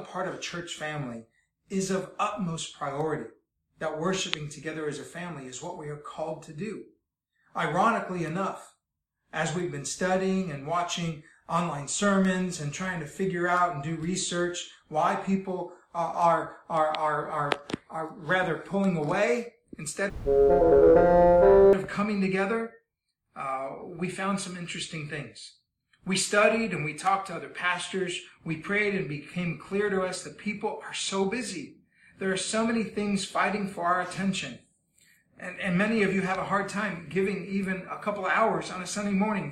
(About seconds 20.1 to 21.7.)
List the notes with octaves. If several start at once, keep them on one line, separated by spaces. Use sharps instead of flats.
C#3
F3
E3
C#3
E3
F3
G3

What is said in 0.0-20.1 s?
part of a church family is of utmost priority, that worshiping together as a family is what we are called to do. Ironically enough, as we've been studying and watching online sermons and trying to figure out and do research why people are, are, are, are, are rather pulling away instead